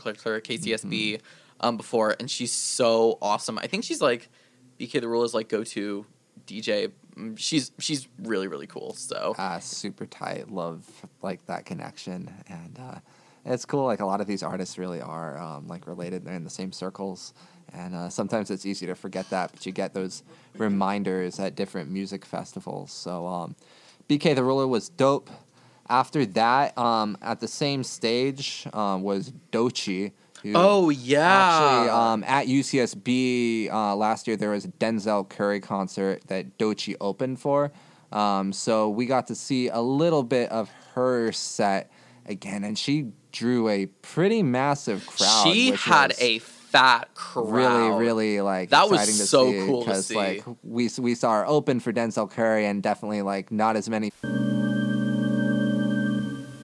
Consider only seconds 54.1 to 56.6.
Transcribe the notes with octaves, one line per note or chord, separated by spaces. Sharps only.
C3 G#3 A#3 C#4 D4 G6